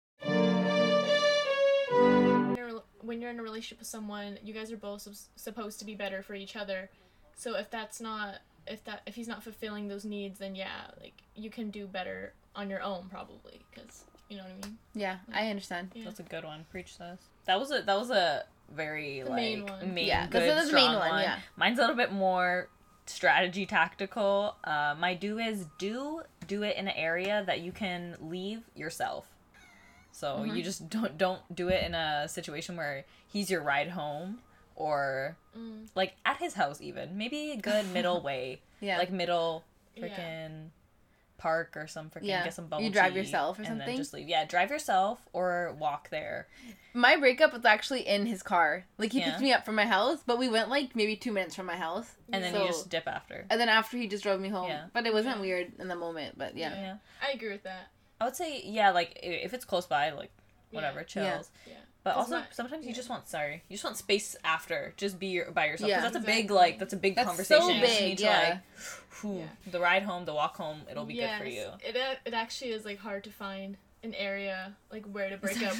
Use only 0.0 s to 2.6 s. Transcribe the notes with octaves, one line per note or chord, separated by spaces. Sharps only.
D3 F#3 A#3 D5
D5
D5
C#5
D3 G3 B3 B4